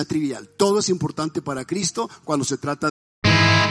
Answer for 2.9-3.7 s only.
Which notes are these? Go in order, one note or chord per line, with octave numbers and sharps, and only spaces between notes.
G#2 D#3 E3 G#3 E4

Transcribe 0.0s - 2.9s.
trivial. Todo es importante para Cristo cuando se trata